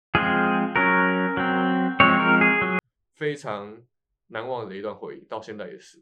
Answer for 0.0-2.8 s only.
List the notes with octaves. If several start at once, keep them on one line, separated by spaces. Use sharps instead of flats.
F3 G#3 C4 G#4
F#3 C#4 A#4
F#3 C4
F3 G#3 C4 C#5
A#4
G#4
F#3